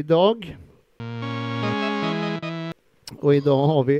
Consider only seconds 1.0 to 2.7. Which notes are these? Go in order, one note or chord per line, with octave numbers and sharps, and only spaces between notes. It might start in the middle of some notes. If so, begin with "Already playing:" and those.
Already playing: A#2
C#4
G#3 D#5
E5
E3 D#5
D#5
E3 D#5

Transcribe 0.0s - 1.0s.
idag.